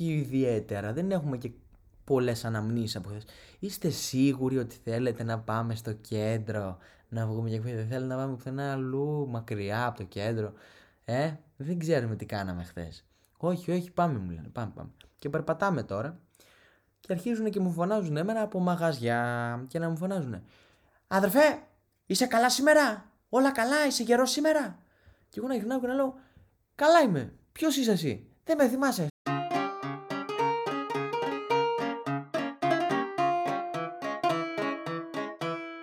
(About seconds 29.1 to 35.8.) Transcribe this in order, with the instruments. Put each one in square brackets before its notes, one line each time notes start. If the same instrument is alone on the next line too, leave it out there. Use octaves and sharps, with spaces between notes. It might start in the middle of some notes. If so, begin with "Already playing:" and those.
[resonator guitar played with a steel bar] C#3 F4
F4
G3 C#4 G4
C#3
G3 C#4
G#4
C#3 A#4
G3 C#4 G#4
A#4
C#3 G#4
A#4
G3
C#4
G#4
C#3 A#4
G3 A#3 C#4
C#3
G3 A#3 C#4 E4
C#3 F4
E4
F4
G3 A#3 C#4 G4
C#3 F4
G3 A#3 C#4
E3
G#3 C#4
F4
E3 E4
G#3 C#4
E3
G#3 C#4
E3 E4